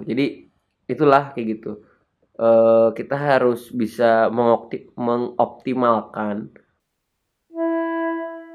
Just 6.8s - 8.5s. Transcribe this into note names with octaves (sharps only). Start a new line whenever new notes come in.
E4